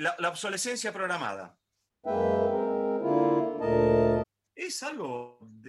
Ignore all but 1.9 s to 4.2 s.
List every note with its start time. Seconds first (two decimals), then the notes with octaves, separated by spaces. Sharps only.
2.06 F#2 G#3 A#3 B4 E5 G5
2.50 G#3 C4 A#4
3.02 D3 A#3 E4 F4
3.61 D2 A#2 A3 A#4 D#5 A5